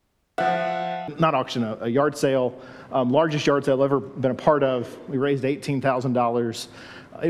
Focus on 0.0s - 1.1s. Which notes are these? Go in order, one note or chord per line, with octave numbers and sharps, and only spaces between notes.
F3 E5 F#5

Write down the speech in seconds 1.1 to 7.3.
not auction, a, a yard sale, um, largest yard sale I've ever been a part of. We raised $18,000. It